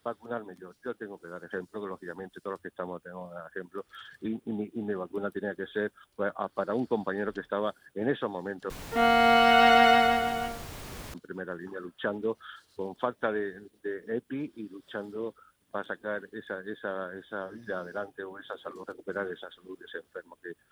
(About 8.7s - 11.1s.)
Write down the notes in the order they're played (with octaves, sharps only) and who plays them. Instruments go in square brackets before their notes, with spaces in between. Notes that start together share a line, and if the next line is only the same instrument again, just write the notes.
[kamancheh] A#3 F#5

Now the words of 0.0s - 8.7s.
vacunarme yo. Yo tengo que dar ejemplo, que lógicamente todos los que estamos tenemos que dar ejemplo, y, mi, vacuna tenía que ser pues, para un compañero que estaba en esos momentos